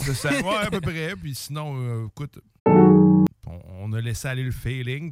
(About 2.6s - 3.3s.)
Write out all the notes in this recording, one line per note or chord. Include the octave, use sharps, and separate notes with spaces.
F#2 D#3 G#3 A4
F#4
G#4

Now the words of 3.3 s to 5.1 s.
on, a laissé aller le feeling.